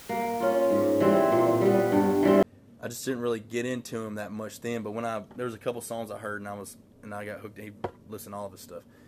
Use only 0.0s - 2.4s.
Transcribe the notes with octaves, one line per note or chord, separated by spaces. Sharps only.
A#3
C#4 F4
G#2
E3 G3 C4
A#2
G3 B3
G2
E3 G3 C4